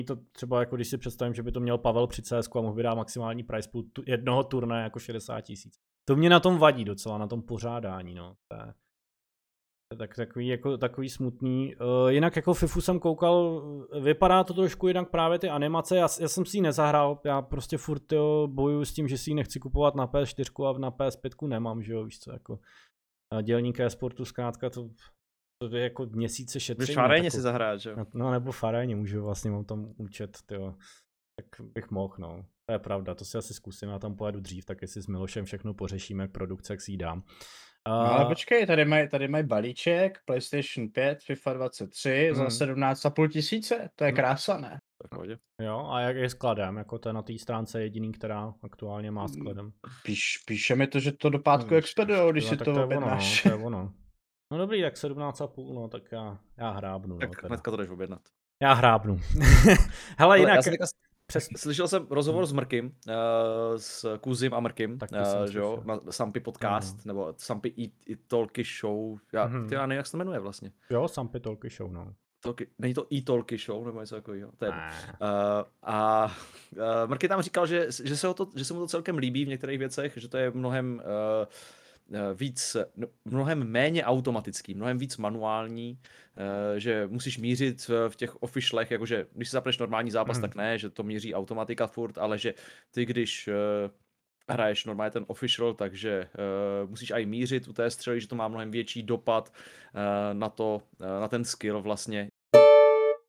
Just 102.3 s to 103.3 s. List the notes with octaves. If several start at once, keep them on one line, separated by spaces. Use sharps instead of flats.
A4 D5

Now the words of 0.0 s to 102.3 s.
To třeba jako když si představím, že by to měl Pavel při CS a mohl by dát maximální price pool jednoho turnaje jako 60 tisíc. To mě na tom vadí docela, na tom pořádání, no. To je, tak, takový, jako, takový smutný. Uh, jinak jako FIFU jsem koukal, vypadá to trošku jinak právě ty animace, já, já jsem si ji nezahrál, já prostě furt jo, bojuju s tím, že si ji nechci kupovat na PS4 a na PS5 nemám, že jo, víš co, jako dělník e-sportu zkrátka to, to je jako měsíce šetření. Můžeš v si zahrát, že jo? No nebo v aréně můžu, vlastně mám tam účet, jo. Tak bych mohl, no. To je pravda, to si asi zkusím, já tam pojedu dřív, tak jestli s Milošem všechno pořešíme, jak produkce, jak si ji dám. Uh... No ale počkej, tady mají tady maj balíček, PlayStation 5, FIFA 23 hmm. za 17,5 tisíce, to je hmm. krása, ne? Jo, a jak je skladem, jako to je na té stránce jediný, která aktuálně má skladem. Píš, píše mi to, že to do pátku hmm, expedujou, když no, si to, to objednáš. To je ono, No dobrý, tak 17,5, no tak já, já hrábnu. Tak no, hnedka to jdeš objednat. Já hrábnu. Hele, jinak... Já jsem přes, slyšel jsem rozhovor s Mrkym, uh, s Kuzim a Mrkym, uh, že jo, na Sampy podcast, uh-huh. nebo Sampy i, i Talky Show, já, uh-huh. ty já nevím, jak se to jmenuje vlastně. Jo, Sampy Talky Show, no. Talky, není to i Talky Show, nebo něco takového, to je uh, A uh, Mrky tam říkal, že, že, se to, že se mu to celkem líbí v některých věcech, že to je mnohem uh, víc, no, mnohem méně automatický, mnohem víc manuální, eh, že musíš mířit v těch officialech, jakože když si zapneš normální zápas, mm. tak ne, že to míří automatika furt, ale že ty když eh, hraješ normálně ten official, takže uh, musíš i mířit u té střely, že to má mnohem větší dopad uh, na to, uh, na ten skill vlastně.